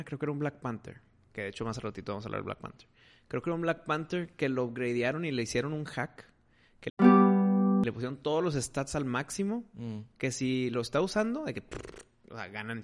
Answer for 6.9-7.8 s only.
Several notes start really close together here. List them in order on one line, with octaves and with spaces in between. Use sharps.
G3 B3 G4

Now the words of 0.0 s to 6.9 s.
Creo que era un Black Panther. Que de hecho más ratito vamos a hablar de Black Panther. Creo que era un Black Panther que lo upgradearon y le hicieron un hack. Que